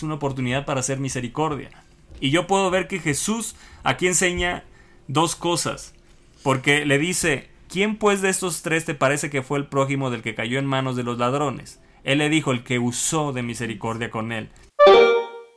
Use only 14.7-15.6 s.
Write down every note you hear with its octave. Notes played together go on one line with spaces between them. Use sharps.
D5
G4
A#4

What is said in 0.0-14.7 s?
una oportunidad para hacer misericordia. Y yo puedo ver que Jesús aquí enseña dos cosas. Porque le dice, ¿quién pues de estos tres te parece que fue el prójimo del que cayó en manos de los ladrones? Él le dijo, el que usó de misericordia con él.